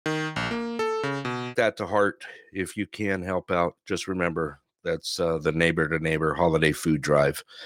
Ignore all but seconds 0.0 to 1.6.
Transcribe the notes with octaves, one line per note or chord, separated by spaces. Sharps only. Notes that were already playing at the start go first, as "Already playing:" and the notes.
D#3
A#1
A#3
A4
C#3
B2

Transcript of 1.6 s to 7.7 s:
that to heart. If you can help out, just remember that's uh, the neighbor to neighbor holiday food drive.